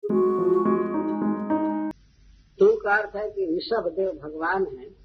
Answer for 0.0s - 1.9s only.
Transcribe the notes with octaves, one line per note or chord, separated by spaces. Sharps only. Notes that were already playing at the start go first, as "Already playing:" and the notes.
G#4
G#3 F#4
F3
G#3
D#4
G#3
D#4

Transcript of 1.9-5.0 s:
तू का अर्थ है कि ऋषभ देव भगवान है,